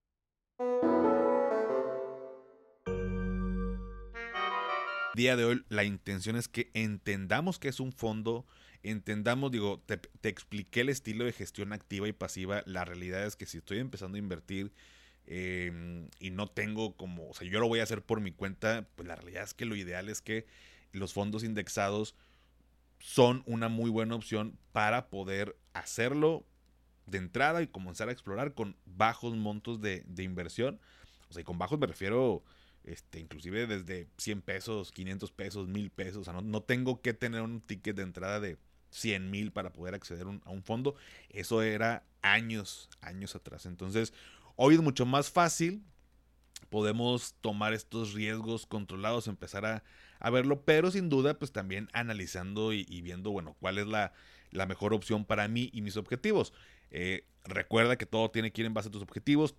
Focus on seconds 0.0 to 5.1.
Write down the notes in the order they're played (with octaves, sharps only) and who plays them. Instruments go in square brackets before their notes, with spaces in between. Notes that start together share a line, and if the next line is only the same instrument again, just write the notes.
[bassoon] B3
[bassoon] F#2 [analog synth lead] B3 [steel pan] E4
[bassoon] C#4 [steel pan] A4
[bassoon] A3
C3
[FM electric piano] G1 F#3 A#4 D6 G6
[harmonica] A#3
G3 F#4 D#5
F4 B4 D#5
F#4 D5 E5
F6